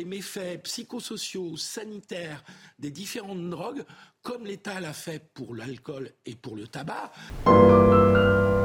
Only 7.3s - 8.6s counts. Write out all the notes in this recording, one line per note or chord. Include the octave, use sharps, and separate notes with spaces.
G2 E3 A#3 F4 C6
D6
E6
F6